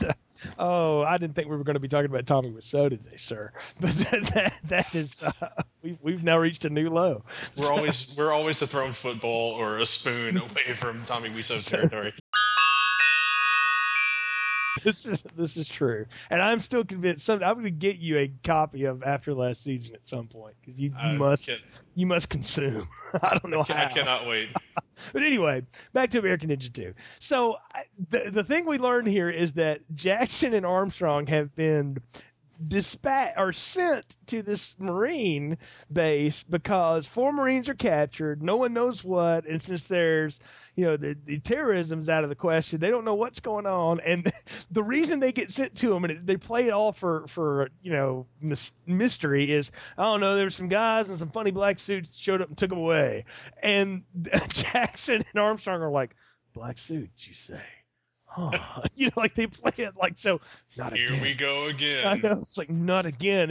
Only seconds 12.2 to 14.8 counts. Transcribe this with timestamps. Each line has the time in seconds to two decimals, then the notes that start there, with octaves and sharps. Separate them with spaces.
12.34 D#6 F#6 G#6 G7
12.57 C#6 D#6 G#6 E7 F7
12.99 F#6 G#6 A#6 D#7 E7
13.54 E7
13.96 D7